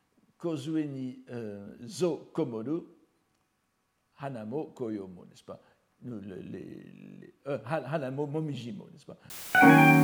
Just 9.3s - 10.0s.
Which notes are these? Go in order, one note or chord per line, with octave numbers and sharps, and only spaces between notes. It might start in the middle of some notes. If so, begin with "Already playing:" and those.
F#5
D#3 F#3 A#3 C#4 G5
G#5
G5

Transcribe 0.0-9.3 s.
kozueni euh, zo komoru, hanamo koyomo, n'est-ce pas? Euh, Hanamo momijimo, n'est-ce pas?